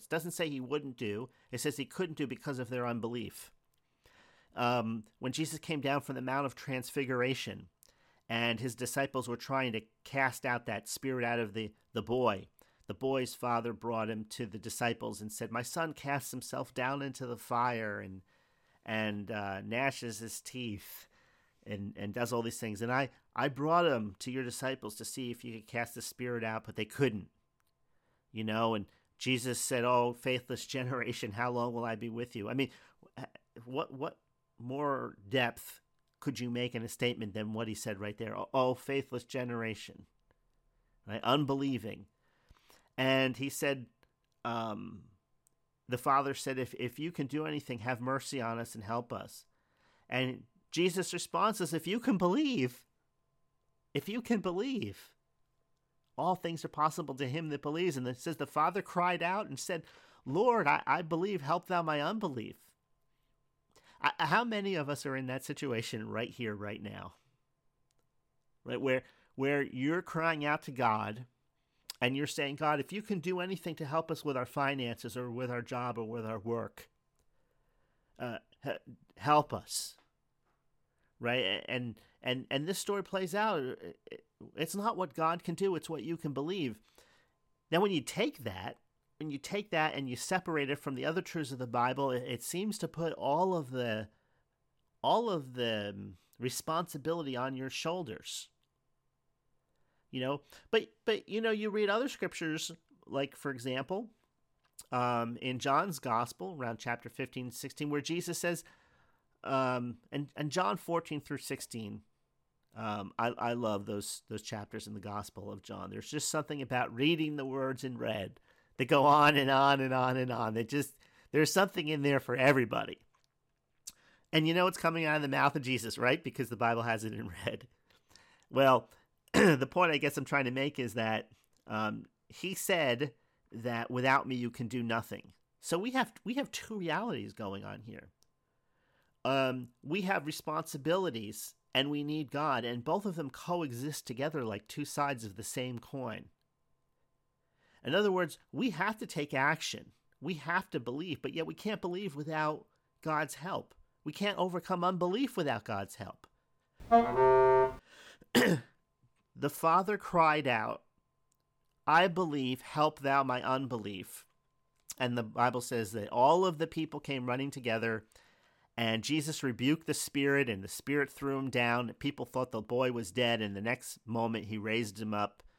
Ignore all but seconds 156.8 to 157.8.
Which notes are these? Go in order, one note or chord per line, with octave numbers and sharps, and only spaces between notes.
A#3
B2
C3